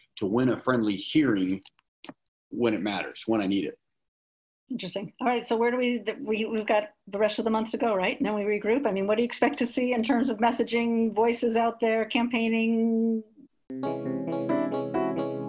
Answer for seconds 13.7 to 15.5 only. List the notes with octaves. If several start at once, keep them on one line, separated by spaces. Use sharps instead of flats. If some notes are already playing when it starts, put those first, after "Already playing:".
Already playing: C3
E3 G#3 C#4
C3
E3 G#3 C#4
C3 D4 E4
E3 G#3 C#4
C3 E4 F#4
E3 G#3 C#4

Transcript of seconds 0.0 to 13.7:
to win a friendly hearing when it matters when i need it? Interesting. All right so where do we, we we've got the rest of the month to go right? And then we regroup. I mean what do you expect to see in terms of messaging voices out there campaigning?